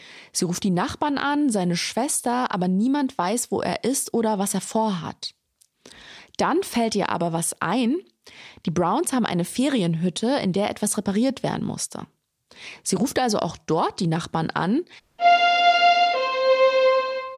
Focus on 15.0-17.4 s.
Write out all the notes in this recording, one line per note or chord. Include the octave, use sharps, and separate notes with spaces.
F5
C5